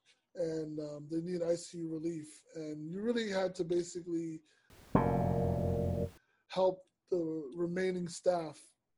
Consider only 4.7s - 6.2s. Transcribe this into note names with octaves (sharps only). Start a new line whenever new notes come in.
F1 F#2 A#2